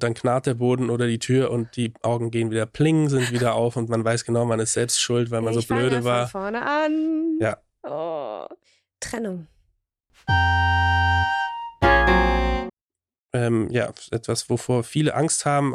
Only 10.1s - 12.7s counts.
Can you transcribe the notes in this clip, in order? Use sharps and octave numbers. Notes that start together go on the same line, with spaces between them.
F2 G5 A#5
A#1 A#3 C#4 F4 G#4 G#5
F#3 C4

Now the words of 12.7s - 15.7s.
ähm, ja, etwas, wovor viele Angst haben.